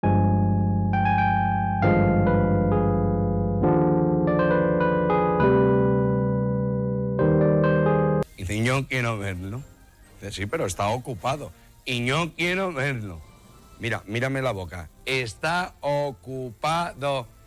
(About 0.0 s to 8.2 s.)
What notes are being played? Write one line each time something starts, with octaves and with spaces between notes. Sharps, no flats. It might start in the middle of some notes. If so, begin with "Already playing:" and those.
G1 G2 F3 G#3 G#5
G5
G#5
G5
G#1 G2 D3 F3 G#3 F5
B4
G#4
D#2 D3 F3
D5
C5
B4
B4
G#4
D2 C3 G3 B4
D#2 D#3 G3 C5
D5
C5
G#4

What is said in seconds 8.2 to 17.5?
Dice, yo quiero verlo. Dice, sí, pero está ocupado. Y yo quiero verlo. Mira, mírame la boca. Está ocupado.